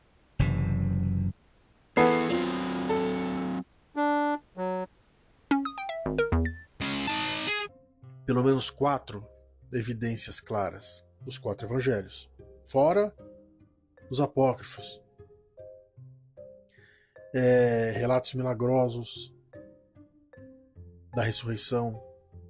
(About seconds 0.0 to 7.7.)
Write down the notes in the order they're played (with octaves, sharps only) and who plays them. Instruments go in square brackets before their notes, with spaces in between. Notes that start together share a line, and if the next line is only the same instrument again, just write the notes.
[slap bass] F#1 F#2 C3 E3
[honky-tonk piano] E3 A4 C7 [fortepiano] B3 [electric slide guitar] E4 G#4
[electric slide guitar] F#3 C4 [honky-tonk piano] F4
[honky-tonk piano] A4
[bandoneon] D4
F#3
[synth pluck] C#4
D#6
G5
E5
G#1
A#4
E2
A6
[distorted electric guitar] G#3 C#4
D#4 A5
G#4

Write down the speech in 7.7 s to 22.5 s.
Pelo menos quatro evidências claras dos quatro evangelhos, fora os apócrifos. É, relatos milagrosos da ressurreição,